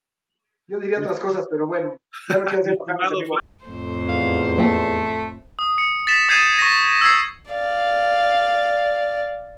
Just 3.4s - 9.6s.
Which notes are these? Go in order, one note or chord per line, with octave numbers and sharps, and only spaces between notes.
F2 A2 C5
E2 F5
F3 A3 A#3 C4
D#6
C#7
A6 B6 E7
D#6 G6 G#6 C7 D#7 E7
C#6 A#6
E6 G#6 C7
D5 F5